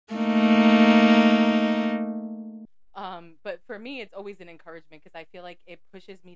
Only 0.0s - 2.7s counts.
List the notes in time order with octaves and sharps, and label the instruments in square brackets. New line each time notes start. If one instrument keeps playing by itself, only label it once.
[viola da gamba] A3 A#3 D#4